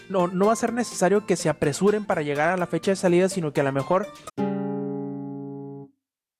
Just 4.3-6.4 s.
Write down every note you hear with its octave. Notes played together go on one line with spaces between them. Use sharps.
C#3 G3 G#4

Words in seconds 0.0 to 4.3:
No, no va a ser necesario que se apresuren para llegar a la fecha de salida, sino que a lo mejor